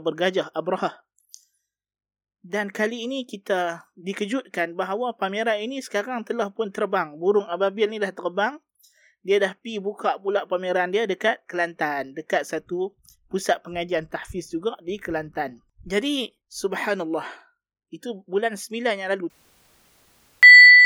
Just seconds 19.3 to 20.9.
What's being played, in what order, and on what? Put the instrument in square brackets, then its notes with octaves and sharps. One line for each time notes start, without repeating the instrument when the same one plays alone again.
[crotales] B6